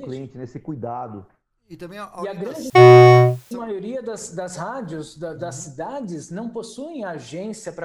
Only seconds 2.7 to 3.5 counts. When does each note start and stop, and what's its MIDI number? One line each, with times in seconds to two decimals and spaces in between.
2.75 3.31 47
2.75 3.31 66